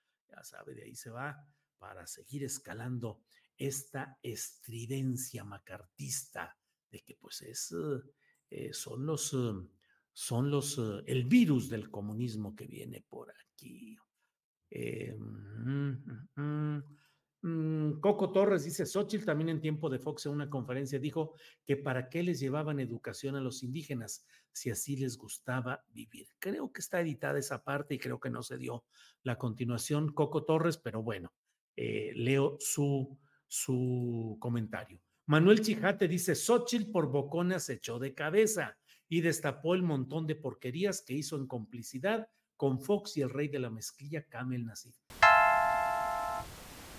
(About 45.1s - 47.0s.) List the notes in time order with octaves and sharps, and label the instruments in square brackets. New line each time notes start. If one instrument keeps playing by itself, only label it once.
[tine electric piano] E5 F5 G#5 A5 C6 E6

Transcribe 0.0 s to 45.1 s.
ya sabe, de ahí se va para seguir escalando esta estridencia macartista de que pues es, eh, son los, son los, el virus del comunismo que viene por aquí. Eh, mm, mm, mm. Mm, Coco Torres dice, Xochitl también en tiempo de Fox en una conferencia dijo que para qué les llevaban educación a los indígenas si así les gustaba vivir. Creo que está editada esa parte y creo que no se dio la continuación Coco Torres, pero bueno, eh, leo su, su comentario. Manuel Chijate dice, Xochitl por bocona se echó de cabeza y destapó el montón de porquerías que hizo en complicidad con Fox y el rey de la mezclilla, Camel Nasif.